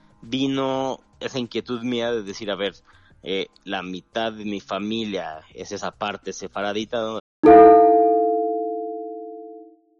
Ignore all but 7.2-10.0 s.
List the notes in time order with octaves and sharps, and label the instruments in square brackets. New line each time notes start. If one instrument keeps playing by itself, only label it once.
[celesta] D#4 E4 A4 F5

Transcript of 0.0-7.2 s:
vino esa inquietud mía de decir, a ver, eh, la mitad de mi familia es esa parte sefaradita, ¿no?